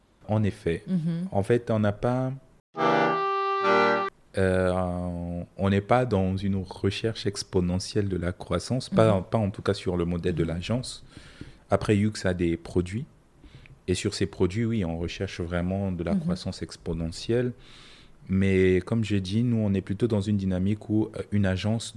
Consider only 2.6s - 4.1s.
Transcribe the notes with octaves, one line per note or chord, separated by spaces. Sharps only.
C#3 E3 A#3 D4 G4
A#2 G3 D4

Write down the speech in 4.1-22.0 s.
Euh, on n'est pas dans une recherche exponentielle de la croissance, pas, mhm. pas en tout cas sur le modèle de l'agence. Après, UX a des produits et sur ces produits, oui, on recherche vraiment de la mhm. croissance exponentielle. Mais comme j'ai dit, nous, on est plutôt dans une dynamique où euh, une agence